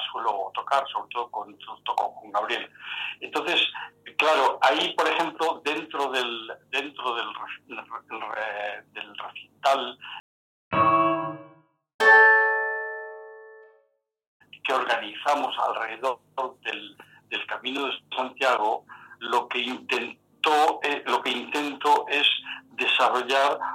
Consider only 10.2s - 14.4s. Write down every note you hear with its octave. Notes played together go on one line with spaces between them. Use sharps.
D#3 E4 C#5 C#6
A4 C#5 D#5 G5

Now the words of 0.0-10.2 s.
suelo tocar, sobre todo con, toco con Gabriel. Entonces, claro, ahí, por ejemplo, dentro del, dentro del, del recital